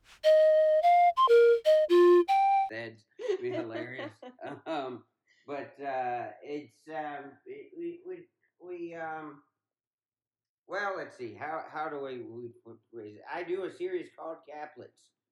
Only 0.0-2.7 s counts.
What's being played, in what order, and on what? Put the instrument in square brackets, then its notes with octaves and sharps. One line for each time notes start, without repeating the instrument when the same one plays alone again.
[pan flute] D#5
F5
C6
A#4
D#5
F4
G5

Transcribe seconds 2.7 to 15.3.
heads It'd be hilarious. Um, but uh, it's um, it, we we we um. Well, let's see. How how do we, we, we I do a series called Caplets.